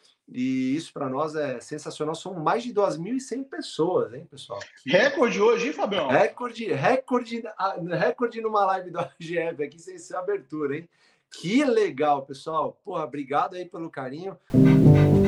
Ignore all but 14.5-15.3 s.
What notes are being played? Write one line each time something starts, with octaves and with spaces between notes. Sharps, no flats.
C3 D#3 G3
G1 G2 D3
G3